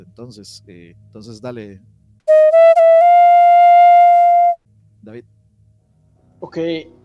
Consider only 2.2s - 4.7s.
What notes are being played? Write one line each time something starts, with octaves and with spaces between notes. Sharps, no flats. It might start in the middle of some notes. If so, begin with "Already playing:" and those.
D#5
E5
F5
E5
F5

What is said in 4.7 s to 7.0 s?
David. Ok,